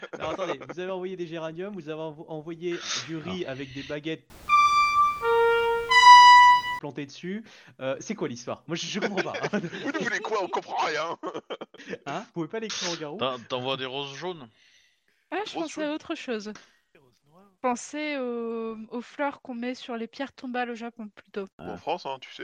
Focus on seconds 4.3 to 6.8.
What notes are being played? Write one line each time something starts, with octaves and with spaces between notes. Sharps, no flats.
D6
A#4
B5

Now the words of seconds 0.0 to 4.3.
attendez, vous avez envoyé des géraniums, vous avez envo- envoyé du riz avec des baguettes